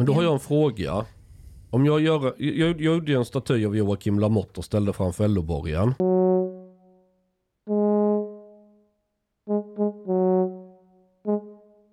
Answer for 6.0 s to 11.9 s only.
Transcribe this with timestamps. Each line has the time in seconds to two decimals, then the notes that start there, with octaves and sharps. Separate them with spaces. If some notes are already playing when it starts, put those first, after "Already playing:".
Already playing: F#3
7.69 G#3
9.49 G#3
9.78 G#3
10.08 F#3
11.26 G#3